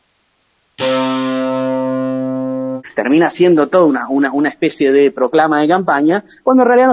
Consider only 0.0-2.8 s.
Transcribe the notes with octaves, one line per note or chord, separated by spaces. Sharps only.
C3 C4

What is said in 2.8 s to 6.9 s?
Termina siendo toda una, una, una especie de proclama de campaña, cuando en realidad no